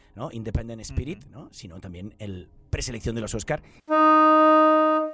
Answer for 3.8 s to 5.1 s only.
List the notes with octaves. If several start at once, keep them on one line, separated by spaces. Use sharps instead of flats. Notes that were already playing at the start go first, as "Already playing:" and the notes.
D#4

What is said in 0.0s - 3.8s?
¿no? Independent Spirit, ¿no? Sino también el preselección de los Oscar.